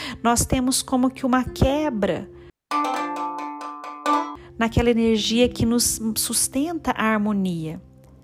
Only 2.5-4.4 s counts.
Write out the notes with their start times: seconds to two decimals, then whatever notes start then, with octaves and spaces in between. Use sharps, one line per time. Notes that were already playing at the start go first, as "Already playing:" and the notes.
2.71 D3 D4
2.84 C4
2.94 F3 D4
3.16 D3
3.38 D3
3.61 D3
3.84 D3
4.06 D3 D4
4.13 E4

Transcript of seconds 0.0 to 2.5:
nós temos como que uma quebra